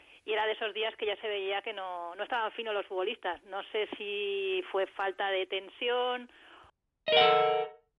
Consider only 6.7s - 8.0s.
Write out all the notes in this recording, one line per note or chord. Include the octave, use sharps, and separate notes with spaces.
A4 A#4 D#5 F#5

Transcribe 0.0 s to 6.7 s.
y era de esos días que ya se veía que no, no estaban finos los futbolistas. No sé si fue falta de tensión